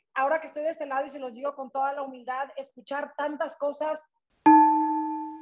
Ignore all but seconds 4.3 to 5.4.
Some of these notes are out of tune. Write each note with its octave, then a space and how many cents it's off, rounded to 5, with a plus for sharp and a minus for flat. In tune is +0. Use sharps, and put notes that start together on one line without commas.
D#4 +0 A5 +0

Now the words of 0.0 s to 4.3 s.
ahora que estoy de este lado y se los digo con toda la humildad, escuchar tantas cosas